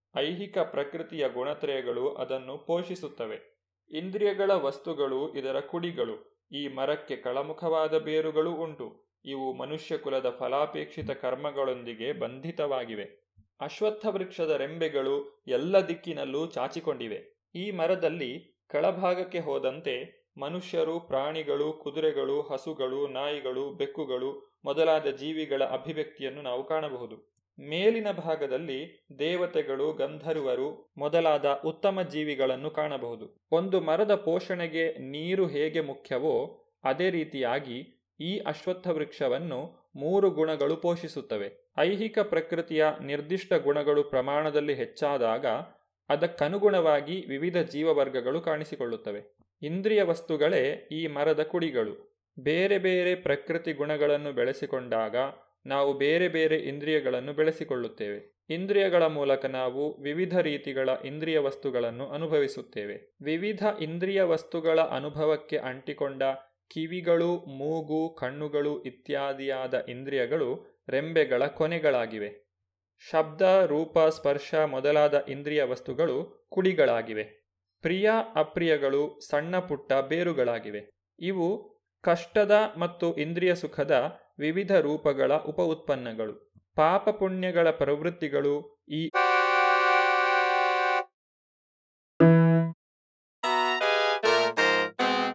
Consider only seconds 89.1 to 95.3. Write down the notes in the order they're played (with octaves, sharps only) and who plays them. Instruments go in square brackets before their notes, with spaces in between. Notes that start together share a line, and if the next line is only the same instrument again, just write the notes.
[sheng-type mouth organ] F#4 G4 C5 D5 F#5 G5
[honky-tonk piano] E3
[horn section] B3 F#4 E5 A#5
G4 G#4 B4 D#5 F5 G#5
A#2 A3 A#4
G#2 F3 A#4 C5
B2 G#3 B3 C4